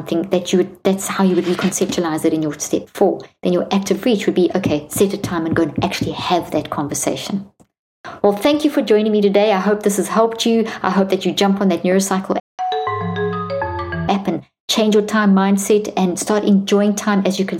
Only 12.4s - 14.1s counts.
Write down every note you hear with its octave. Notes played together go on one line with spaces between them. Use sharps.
F#5
A4
G#2
F3
G#4
D#6
C#5
F2
D6
E3